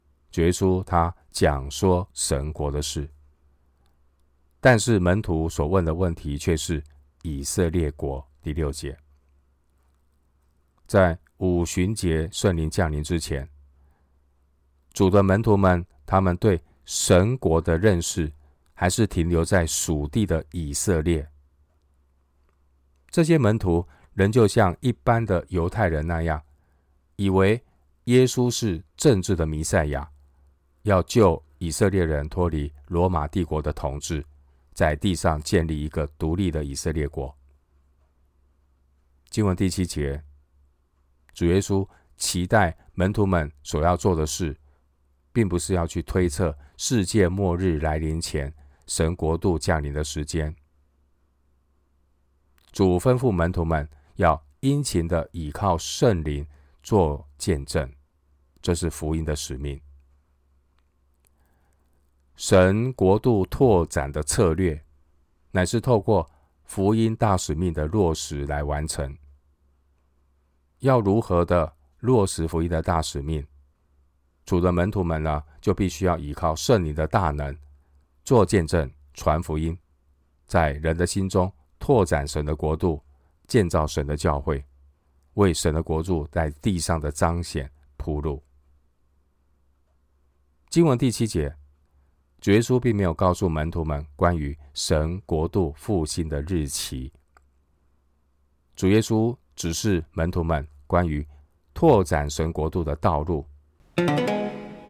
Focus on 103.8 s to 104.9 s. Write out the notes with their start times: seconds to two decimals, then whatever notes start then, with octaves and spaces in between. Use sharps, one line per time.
103.98 F3
104.08 D3
104.18 B3
104.27 G#3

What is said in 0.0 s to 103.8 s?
主耶稣他讲说神国的事，但是门徒所问的问题却是以色列国。第六节，在五旬节圣灵降临之前，主的门徒们，他们对神国的认识还是停留在属地的以色列。这些门徒仍旧像一般的犹太人那样，以为耶稣是政治的弥赛亚，要救以色列人脱离罗马帝国的统治，在地上建立一个独立的以色列国。经文第七节，主耶稣期待门徒们所要做的事，并不是要去推测世界末日来临前神国度降临的时间。主吩咐门徒们要殷勤的倚靠圣灵做见证，这是福音的使命。神国度拓展的策略，乃是透过福音大使命的落实来完成。要如何的落实福音的大使命？主的门徒们呢，就必须要依靠圣灵的大能，做见证、传福音，在人的心中。拓展神的国度，建造神的教会，为神的国度在地上的彰显铺路。经文第七节，主耶稣并没有告诉门徒们关于神国度复兴的日期。主耶稣指示门徒们关于拓展神国度的道路，